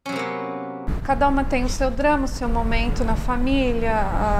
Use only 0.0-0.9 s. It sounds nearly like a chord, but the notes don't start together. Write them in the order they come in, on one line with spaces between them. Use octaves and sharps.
C#4 F#3 C3 A#3 B3